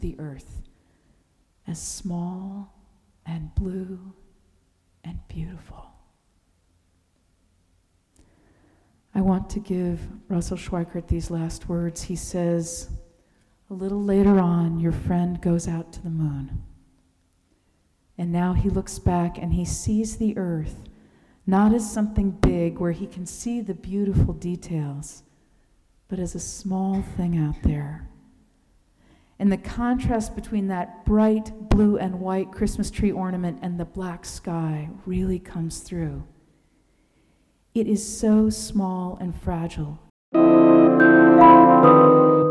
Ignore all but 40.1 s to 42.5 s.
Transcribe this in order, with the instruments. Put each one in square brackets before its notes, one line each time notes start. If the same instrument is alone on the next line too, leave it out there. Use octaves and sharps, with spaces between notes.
[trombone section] D3 F3 C4 [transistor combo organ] E4 D#5
[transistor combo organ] E4 [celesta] G6
[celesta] F5 B5
[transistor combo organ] D#3 [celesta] B4 D#6